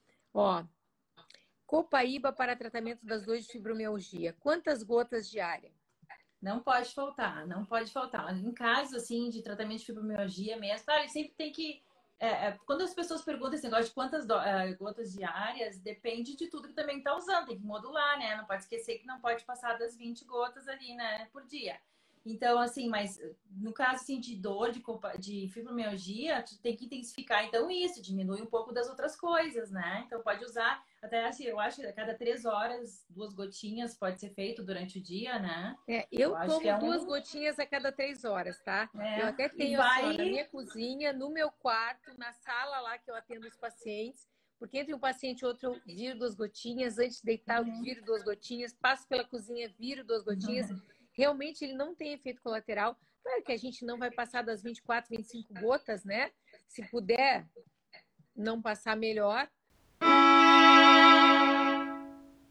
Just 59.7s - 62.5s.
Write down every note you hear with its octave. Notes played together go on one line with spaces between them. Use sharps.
C#4 E4